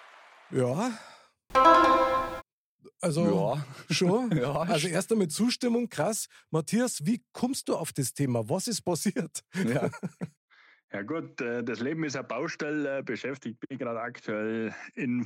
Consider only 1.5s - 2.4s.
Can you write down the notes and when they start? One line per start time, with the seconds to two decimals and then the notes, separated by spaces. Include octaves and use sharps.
1.55 C4
1.65 E4
1.74 F4
1.84 C4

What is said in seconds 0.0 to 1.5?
Ja,